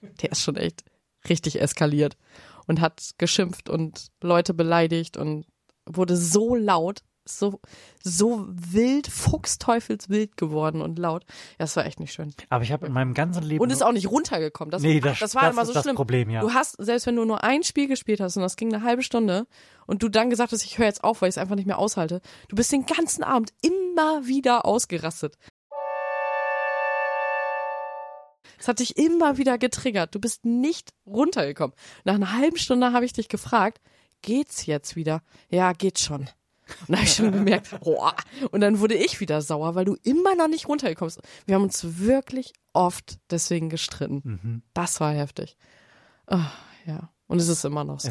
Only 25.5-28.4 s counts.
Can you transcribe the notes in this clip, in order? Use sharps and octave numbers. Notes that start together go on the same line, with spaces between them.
C#5 D5 F#5 A5